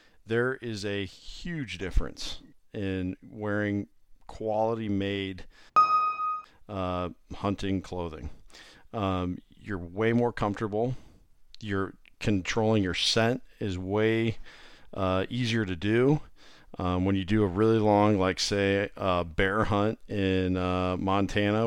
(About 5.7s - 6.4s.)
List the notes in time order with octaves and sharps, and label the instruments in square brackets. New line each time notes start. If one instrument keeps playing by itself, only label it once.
[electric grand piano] D#6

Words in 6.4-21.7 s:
uh, hunting clothing. Um, you're way more comfortable. You're controlling your scent is way uh, easier to do. Um, when you do a really long, like say, uh, bear hunt in uh, Montana,